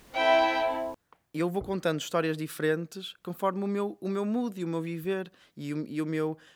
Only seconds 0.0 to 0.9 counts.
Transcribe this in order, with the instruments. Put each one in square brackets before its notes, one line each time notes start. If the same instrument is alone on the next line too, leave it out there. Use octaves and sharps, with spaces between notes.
[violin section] C4 E4 A4 E5 G5